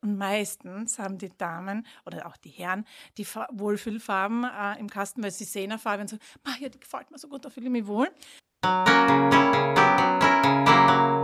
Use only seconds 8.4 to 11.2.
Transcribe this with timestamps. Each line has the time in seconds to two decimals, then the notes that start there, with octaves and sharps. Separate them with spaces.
8.63 F#3
8.86 A#3 C#4 F#4 A#4
9.08 C#3
9.31 G3 C#4 E4
9.53 C#3
9.76 F#3 B3 E4 G4
9.98 F#3
10.21 C#4 E4 A#4
10.43 C#3
10.66 F#3 A#3 E4 G4
10.88 F#3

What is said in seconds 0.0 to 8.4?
Und meistens haben die Damen oder auch die Herren die Fa Wohlfühlfarben äh, im Kasten, weil sie sehen eine Farbe und so, "Ma, ja, die gefällt mir so gut, da fühle ich mich wohl.